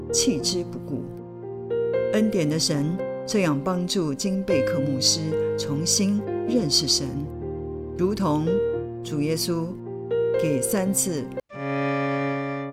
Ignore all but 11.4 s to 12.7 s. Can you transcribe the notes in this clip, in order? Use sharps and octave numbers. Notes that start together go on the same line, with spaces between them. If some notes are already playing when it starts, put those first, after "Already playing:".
C#3 D5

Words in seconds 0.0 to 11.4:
弃之不顾。恩典的神这样帮助金贝克牧师重新认识神，如同主耶稣给三次